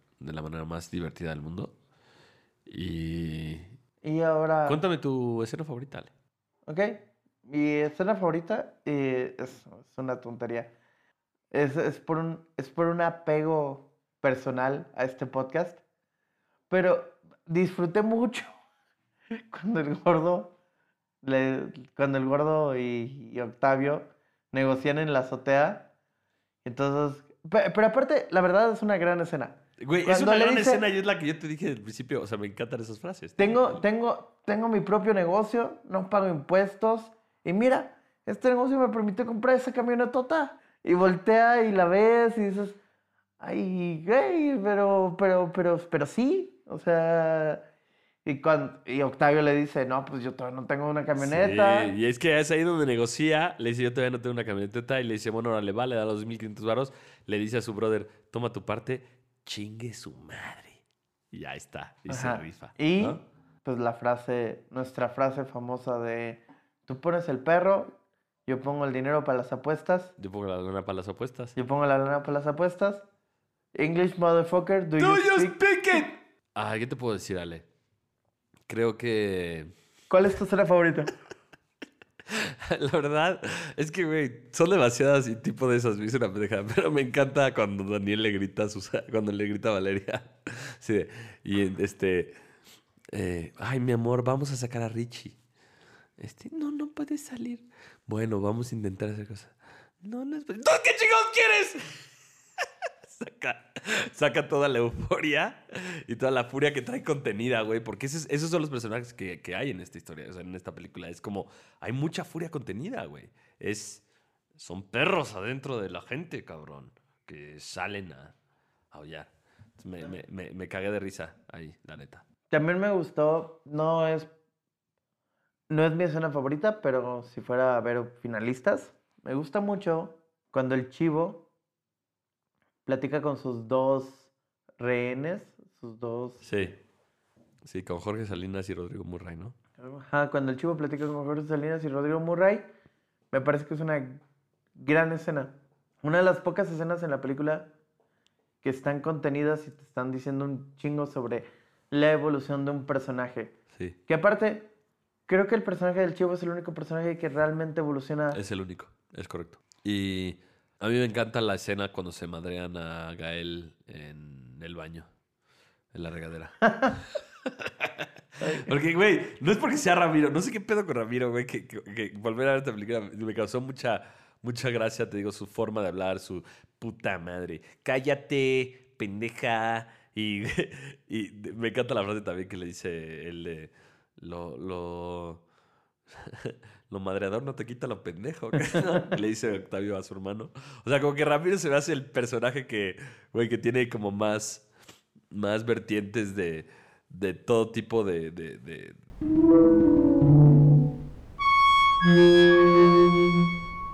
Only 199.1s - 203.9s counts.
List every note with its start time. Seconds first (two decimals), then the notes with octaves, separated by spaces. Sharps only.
199.21 D#4
199.36 E4
199.51 B4
199.64 A3
199.80 D4
199.97 C#4
200.21 D3
200.46 B3
201.40 C#6
202.02 F3 G#6
202.52 C#6